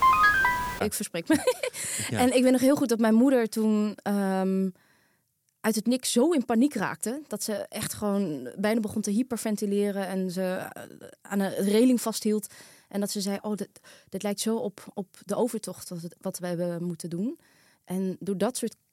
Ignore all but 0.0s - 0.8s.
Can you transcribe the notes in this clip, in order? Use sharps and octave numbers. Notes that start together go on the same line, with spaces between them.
C6
D#6
G#6
G6
B5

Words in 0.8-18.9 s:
Ik, ik verspreek me. ja. En ik weet nog heel goed dat mijn moeder toen um, uit het niks zo in paniek raakte. Dat ze echt gewoon bijna begon te hyperventileren en ze aan een reling vasthield. En dat ze zei, oh, dit, dit lijkt zo op, op de overtocht wat, wat we hebben moeten doen. En door dat soort